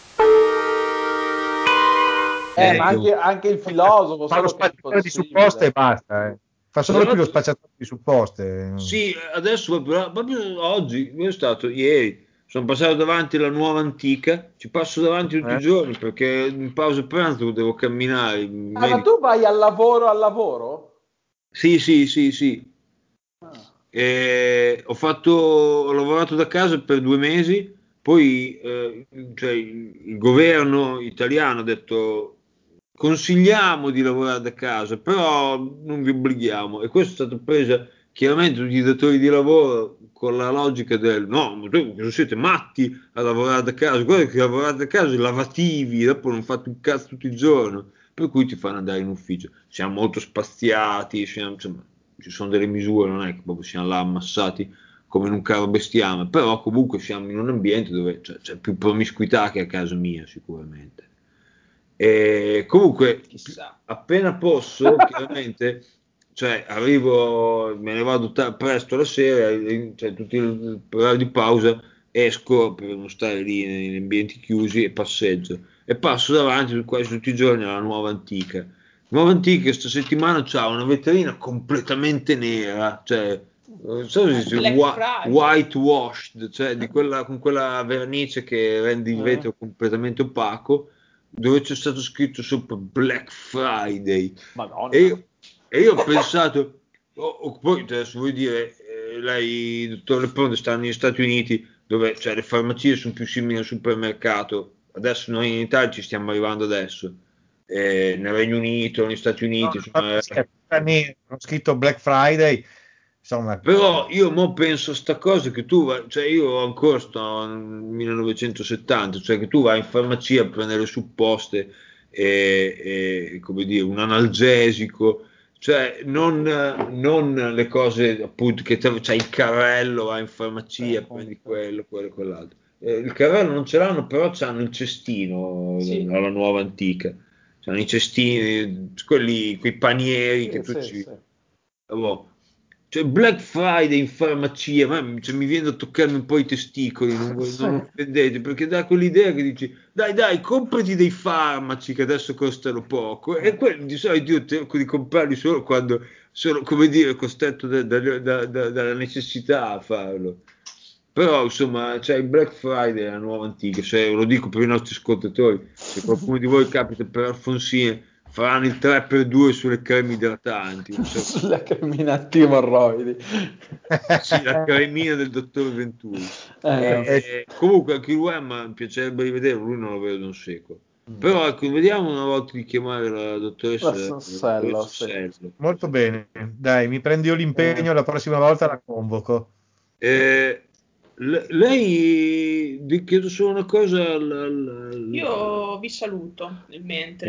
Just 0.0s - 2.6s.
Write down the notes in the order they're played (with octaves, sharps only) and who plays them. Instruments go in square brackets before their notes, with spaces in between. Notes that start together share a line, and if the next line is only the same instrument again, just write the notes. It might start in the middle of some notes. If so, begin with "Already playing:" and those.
[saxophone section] D#4 G4 A#4 [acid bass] A4
[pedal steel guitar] B4 [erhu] C6